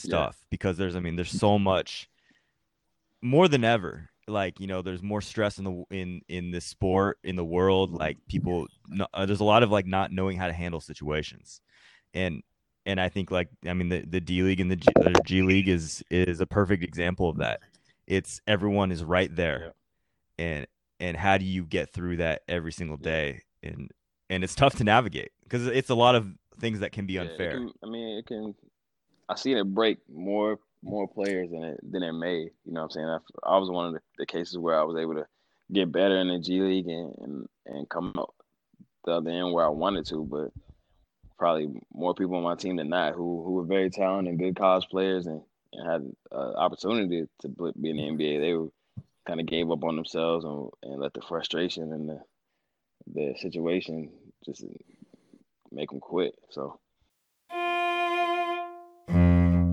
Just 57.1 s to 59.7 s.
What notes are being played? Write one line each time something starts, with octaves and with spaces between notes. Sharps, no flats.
F4
F2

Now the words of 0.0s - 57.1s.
stuff because there's I mean there's so much more than ever. Like you know there's more stress in the in in this sport in the world. Like people no, uh, there's a lot of like not knowing how to handle situations. And and I think like I mean the the D League and the G, the G League is is a perfect example of that. It's everyone is right there. And and how do you get through that every single day and and it's tough to navigate because it's a lot of things that can be Yeah, unfair can- I mean, it can. I seen it break more more players than it than it made. You know what I'm saying? I, I was one of the, the cases where I was able to get better in the G League and, and and come out the other end where I wanted to, but probably more people on my team than not who who were very talented and good college players and, and had uh, opportunity to be in the NBA. They were kind of gave up on themselves and, and let the frustration and the the situation just make them quit. So